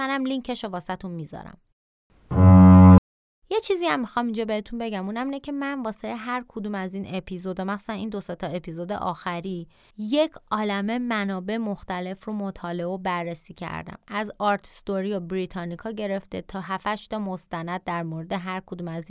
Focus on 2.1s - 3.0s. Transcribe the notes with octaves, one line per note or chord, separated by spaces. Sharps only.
F#2